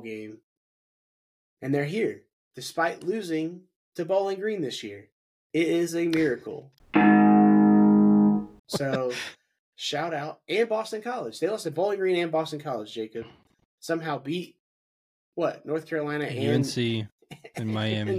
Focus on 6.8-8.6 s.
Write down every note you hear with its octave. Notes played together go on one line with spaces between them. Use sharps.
G#2 D#3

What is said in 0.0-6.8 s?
game, and they're here despite losing to Bowling Green this year. It is a miracle.